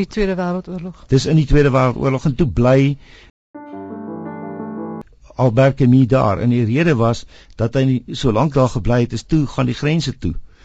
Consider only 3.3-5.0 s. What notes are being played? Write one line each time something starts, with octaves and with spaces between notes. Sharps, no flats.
D4
G2
A3
E3
D4
G2
A3
E3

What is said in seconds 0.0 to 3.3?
die Tweede Wêreldoorlog. Dis in die Tweede Wêreldoorlog en toe bly